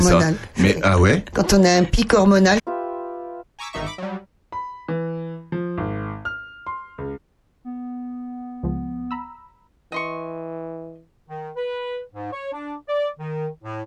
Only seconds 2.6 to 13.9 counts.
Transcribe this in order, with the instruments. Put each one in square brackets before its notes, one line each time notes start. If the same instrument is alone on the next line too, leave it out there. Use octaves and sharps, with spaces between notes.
[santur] F4 G4 B4 E5
[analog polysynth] G#5 A#5 C#6 D6 E6 B6
G#1 D#3 D#4 E5 C#6
B5 D6
F#3 G3
[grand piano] B5
E3
F3
G#1
F6
C6
C#2
[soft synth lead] B3
[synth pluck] C#2 F3
A#5 B5 E6
[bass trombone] E3 [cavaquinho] D#5 C6 C#6
[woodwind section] D#3
B4
G#2
C#5
D4
D5
D#3
A2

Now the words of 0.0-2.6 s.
ça. hormonal. Mais ah ouais? Quand on a un pic hormonal,